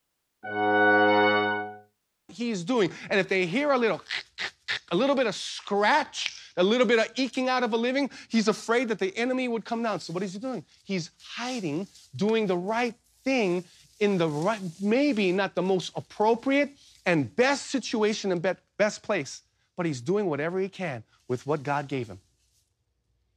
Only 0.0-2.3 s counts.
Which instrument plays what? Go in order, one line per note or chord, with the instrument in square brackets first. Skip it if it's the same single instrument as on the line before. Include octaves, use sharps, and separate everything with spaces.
[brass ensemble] G#2 F#5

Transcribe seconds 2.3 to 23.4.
he's doing. And if they hear a little, a little bit of scratch, a little bit of eking out of a living, he's afraid that the enemy would come down. So what is he doing? He's hiding, doing the right thing in the right, maybe not the most appropriate, and best situation and best place, but he's doing whatever he can with what God gave him.